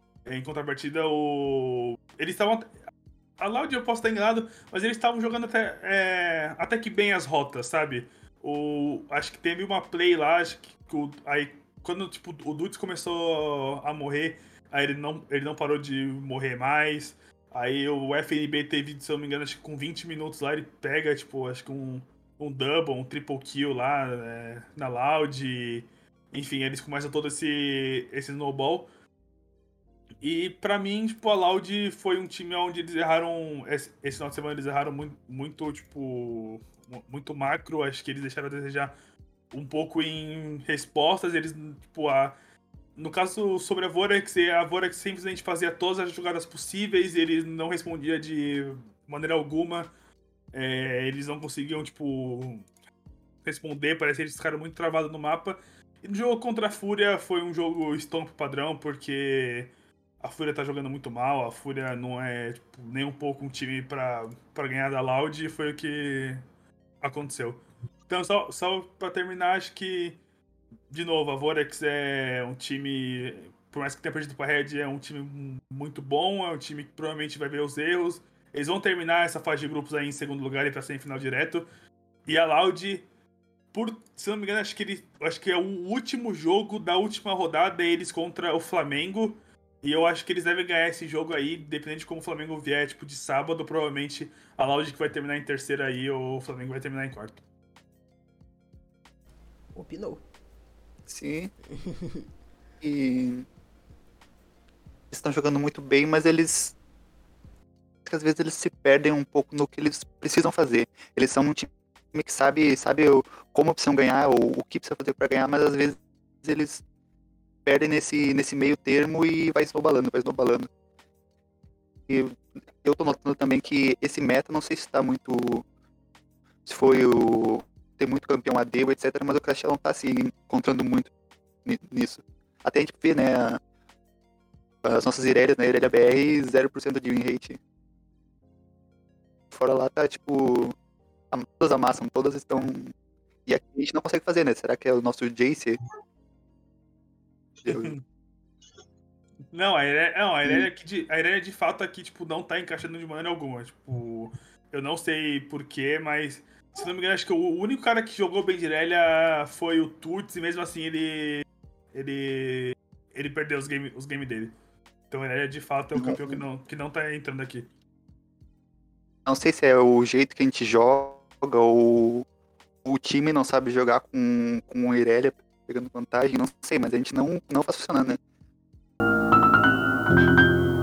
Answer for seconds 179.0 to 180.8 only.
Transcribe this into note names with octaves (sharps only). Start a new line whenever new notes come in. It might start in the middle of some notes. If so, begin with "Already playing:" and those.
Already playing: A1 A#3 F6
E6
E6
F6
F#6
F2 C3 F3 F#6
G6
F#6
G6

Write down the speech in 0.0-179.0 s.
Em contrapartida, o. Eles estavam. A Loud eu posso estar enganado, mas eles estavam jogando até, é, até que bem as rotas, sabe? O, acho que teve uma play lá, acho que, aí quando tipo, o Dudes começou a morrer, aí ele não, ele não parou de morrer mais. Aí o FNB teve, se eu não me engano, acho que com 20 minutos lá ele pega, tipo, acho que um, um double, um triple kill lá é, na Loud. Enfim, eles começam todo esse, esse snowball. E para mim, tipo, a Loud foi um time onde eles erraram. Esse, final de semana eles erraram muito, muito, tipo. Muito macro. Acho que eles deixaram a desejar um pouco em respostas. Eles, tipo, a no caso sobre a Vorax, a Vorax simplesmente fazia todas as jogadas possíveis, ele não respondia de maneira alguma. É, eles não conseguiam, tipo, responder, parece que eles ficaram muito travados no mapa. E no jogo contra a Fúria foi um jogo stomp padrão, porque a Fúria tá jogando muito mal, a Fúria não é tipo, nem um pouco um time para ganhar da Loud, e foi o que aconteceu. Então, só, só pra terminar, acho que de novo, a Vorex é um time, por mais que tenha perdido para Red, é um time muito bom, é um time que provavelmente vai ver os erros. Eles vão terminar essa fase de grupos aí em segundo lugar e para semifinal direto. E a Loud, por, se não me engano, acho que ele, acho que é o último jogo da última rodada eles contra o Flamengo. E eu acho que eles devem ganhar esse jogo aí, dependendo de como o Flamengo vier, tipo, de sábado, provavelmente a Loud que vai terminar em terceira aí, ou o Flamengo vai terminar em quarto. Opinou. Sim. E. Eles estão jogando muito bem, mas eles. Às vezes eles se perdem um pouco no que eles precisam fazer. Eles são um time que sabe, sabe como precisam ganhar, ou o que precisa fazer para ganhar, mas às vezes eles perdem nesse, nesse meio termo e vai snowballando, vai snowballando. E eu tô notando também que esse meta, não sei se está muito. Se foi o ter muito campeão AD, etc. Mas o Crash não tá se encontrando muito nisso. Até a gente vê, né, as nossas Irélias, né, Irelia BR, 0% de win rate. Fora lá tá, tipo, todas amassam, todas estão... E aqui a gente não consegue fazer, né? Será que é o nosso Jace? Não, a Irelia, não, a Irelia, aqui de, a Irelia de fato aqui, tipo, não tá encaixando de maneira alguma. Tipo, eu não sei porquê, mas se não me engano, acho que o único cara que jogou bem de Irelia foi o Tuts, e mesmo assim ele. Ele. Ele perdeu os games os game dele. Então Irelia de fato é o campeão que não, que não tá entrando aqui. Não sei se é o jeito que a gente joga ou o time não sabe jogar com, com o Irelia pegando vantagem, não sei, mas a gente não, não faz funcionando, né?